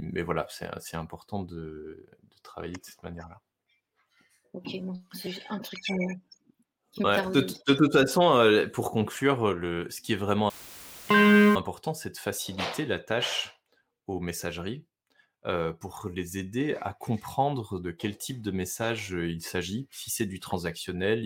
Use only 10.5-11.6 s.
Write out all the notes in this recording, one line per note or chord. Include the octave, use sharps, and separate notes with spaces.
G#3 C6 G6